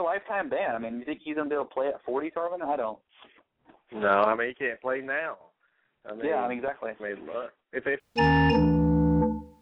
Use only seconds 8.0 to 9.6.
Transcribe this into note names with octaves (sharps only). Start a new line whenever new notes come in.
D#2 D#3 C#4 G#5 A#5 A6
D2 E3 D4